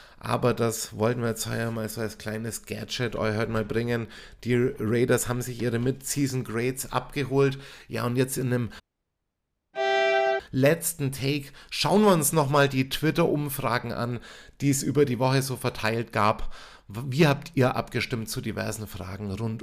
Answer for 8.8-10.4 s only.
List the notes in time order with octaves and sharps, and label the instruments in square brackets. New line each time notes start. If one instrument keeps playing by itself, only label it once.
[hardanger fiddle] G4 [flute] E5 [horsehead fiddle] G5